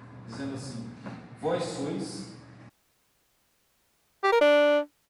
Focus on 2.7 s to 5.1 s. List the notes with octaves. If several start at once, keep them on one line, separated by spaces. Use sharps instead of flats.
G4
A#4
D4